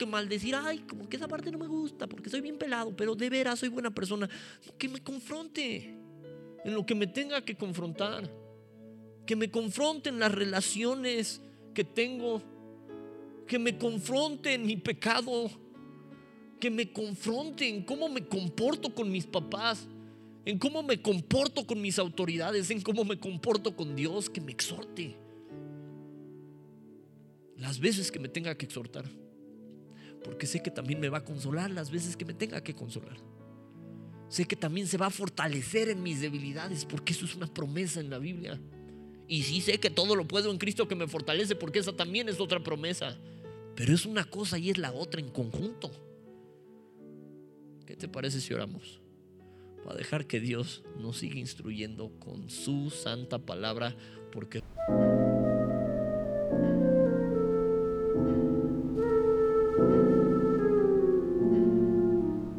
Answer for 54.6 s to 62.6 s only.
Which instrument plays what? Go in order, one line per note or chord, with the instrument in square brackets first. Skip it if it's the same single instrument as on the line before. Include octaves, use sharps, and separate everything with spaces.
[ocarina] E5
[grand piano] B2 G#3 C4 D#4 [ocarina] D#5
[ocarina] E5
D#5
E5
D5
D#5
D5
[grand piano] C3 F3 A#3 D4 [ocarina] C#5
[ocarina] C5
A#4
A4
[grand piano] E2 C3 D#3
[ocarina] A4
A#4
A4
[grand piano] E2 C3 D#3 F#3 B3
[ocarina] G#4
G4
F#4
F4
[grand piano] A#2 F#3 A3
[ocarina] D#4